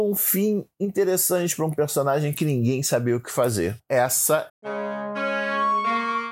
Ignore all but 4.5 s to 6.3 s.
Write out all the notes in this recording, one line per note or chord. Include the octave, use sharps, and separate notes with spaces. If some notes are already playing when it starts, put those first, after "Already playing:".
C#3 G#3
C#4
C#6
A#3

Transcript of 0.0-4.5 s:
um fim interessante para um personagem que ninguém sabia o que fazer. Essa